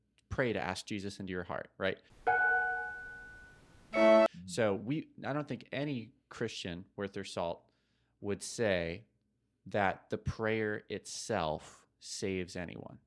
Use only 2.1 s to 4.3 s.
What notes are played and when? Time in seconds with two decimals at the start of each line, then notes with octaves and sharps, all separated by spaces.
2.27 A#4 F#5 G#5 F#6
3.94 A3 E4 C#5 E5 C#7